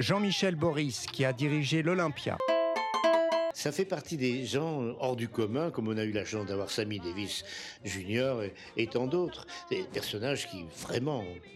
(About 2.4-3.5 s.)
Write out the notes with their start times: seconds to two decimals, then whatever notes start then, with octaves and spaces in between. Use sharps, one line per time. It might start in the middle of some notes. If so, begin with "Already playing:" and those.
Already playing: C5 C6
2.48 E4
2.76 A4 C6
2.94 C6
3.04 E4
3.13 B5
3.32 E4 C6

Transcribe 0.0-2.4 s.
Jean-Michel Boris, qui a dirigé l'Olympia.